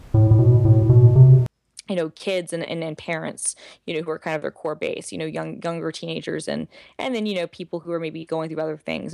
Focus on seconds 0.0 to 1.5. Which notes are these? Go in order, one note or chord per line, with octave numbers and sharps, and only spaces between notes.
A2
A2
B2
A2
B2
C3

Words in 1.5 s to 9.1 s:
you know kids and, and, and parents you know who are kind of their core base you know young younger teenagers and and then you know people who are maybe going through other things.